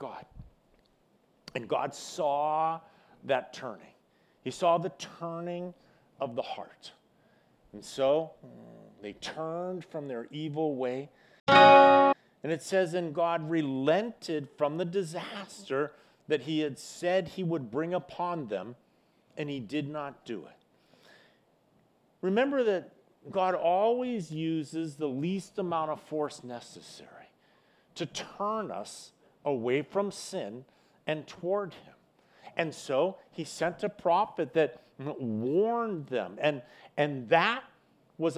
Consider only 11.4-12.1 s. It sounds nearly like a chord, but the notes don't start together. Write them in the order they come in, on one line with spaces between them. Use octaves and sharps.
C#4 F#4 D#5